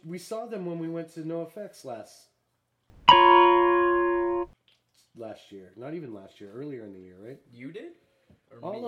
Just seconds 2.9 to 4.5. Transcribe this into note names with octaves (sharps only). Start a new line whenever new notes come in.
F4 C#5 A#5 B5